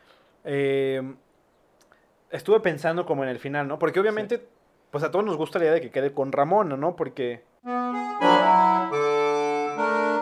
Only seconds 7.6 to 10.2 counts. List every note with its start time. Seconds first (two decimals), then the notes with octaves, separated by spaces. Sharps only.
7.66 B3
7.93 G#4
8.21 F3 F#3 A#3 D4 G#5 B5
8.40 F#3 E4
8.92 D3 A4 D6
9.77 A3 D4 A#4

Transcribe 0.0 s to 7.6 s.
eh, estuve pensando como en el final, ¿no? Porque obviamente, pues a todos nos gusta la idea de que quede con Ramona, ¿no? Porque,